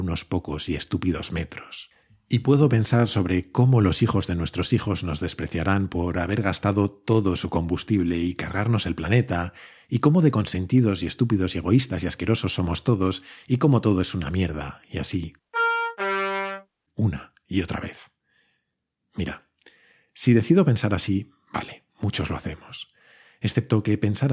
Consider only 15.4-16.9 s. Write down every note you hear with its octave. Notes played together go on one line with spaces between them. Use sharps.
A#4
G3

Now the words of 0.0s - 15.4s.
unos pocos y estúpidos metros. Y puedo pensar sobre cómo los hijos de nuestros hijos nos despreciarán por haber gastado todo su combustible y cargarnos el planeta, y cómo de consentidos y estúpidos y egoístas y asquerosos somos todos, y cómo todo es una mierda, y así